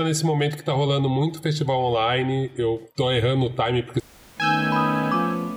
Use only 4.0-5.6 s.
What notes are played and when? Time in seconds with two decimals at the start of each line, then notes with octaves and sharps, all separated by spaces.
4.40 D#3 A3 B3 C#4 G#5 E6 G6
4.72 B5 D#6
5.12 F3 D6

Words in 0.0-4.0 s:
nesse momento que tá rolando muito festival online. Eu tô errando o time, porque